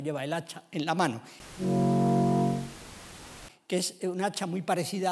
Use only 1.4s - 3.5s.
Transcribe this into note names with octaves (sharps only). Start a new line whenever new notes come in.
C#3 F#3 A#3 E4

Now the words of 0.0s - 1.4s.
lleva el hacha en la mano,